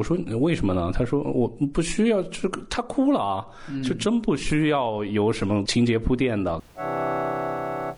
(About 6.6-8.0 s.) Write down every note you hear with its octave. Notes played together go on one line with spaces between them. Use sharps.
C3 E3 D4 C#5 E5 F#5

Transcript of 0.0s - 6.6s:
我说为什么呢？她说我不需要，这个她哭了啊，就真不需要有什么情节铺垫的。